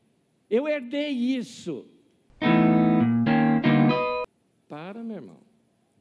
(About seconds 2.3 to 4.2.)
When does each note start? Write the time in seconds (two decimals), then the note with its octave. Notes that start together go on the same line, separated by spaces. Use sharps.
2.42 E3 A3 B3 D#4
3.00 A#2
3.27 D#3 A#3 C4 C#4
3.64 D3 G3 A#3 B3 D#4 F4
3.89 B4 D#5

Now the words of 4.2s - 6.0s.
Para, meu irmão.